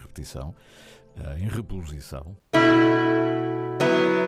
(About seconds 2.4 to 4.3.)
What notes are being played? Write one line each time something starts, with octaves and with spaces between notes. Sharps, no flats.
B2 A3 E4
F#3 B3 E4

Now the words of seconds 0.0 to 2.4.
repetição, eh, em reposição,